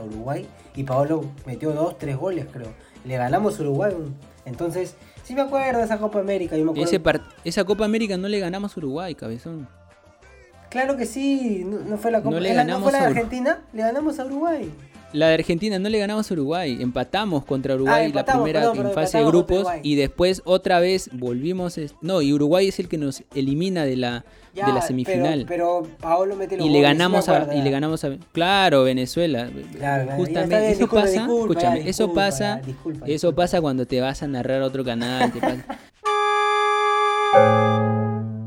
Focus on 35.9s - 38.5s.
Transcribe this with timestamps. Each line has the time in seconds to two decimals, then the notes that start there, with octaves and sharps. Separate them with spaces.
36.06 G#4 D6
37.33 A2 C5 C#5 G5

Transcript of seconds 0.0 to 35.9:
Uruguay y Paolo metió dos, tres goles, creo. Le ganamos a Uruguay. Entonces, sí me acuerdo de esa Copa América. Yo me acuerdo. Ese esa Copa América no le ganamos a Uruguay, cabezón. Claro que sí, no, no fue la Copa No le ¿es la- ganamos fue la de Argentina? Le ganamos a Uruguay. La de Argentina no le ganamos a Uruguay, empatamos contra Uruguay Ah, empatamos, la primera perdón, en fase de grupos y después otra vez volvimos, no, y Uruguay es el que nos elimina de la, Ya, de la semifinal. Pero, pero Paolo mete los y le goles, me ganamos a acuerdo, y le ganamos a claro, Venezuela. Claro, Justamente bien, eso disculpa, pasa, disculpa, escúchame, ya, eso disculpa, pasa, disculpa, eso disculpa. pasa cuando te vas a narrar a otro canal, te pasa-